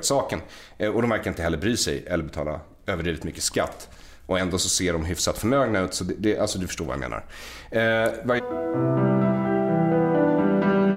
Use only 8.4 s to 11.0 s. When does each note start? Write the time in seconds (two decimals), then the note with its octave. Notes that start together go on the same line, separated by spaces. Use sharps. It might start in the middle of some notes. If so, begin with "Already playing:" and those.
Already playing: B3
8.50 E4
8.74 C3
8.97 G3
9.21 E4
9.45 G4
9.68 E3
9.91 B3
10.14 D4
10.38 G3
10.62 G3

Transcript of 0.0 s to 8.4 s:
saken. Eh, Och de verkar inte heller bry sig eller betala överdrivet mycket skatt. Och ändå så ser de hyfsat förmögna ut. Så det, det, alltså du förstår vad jag menar. Eh, vad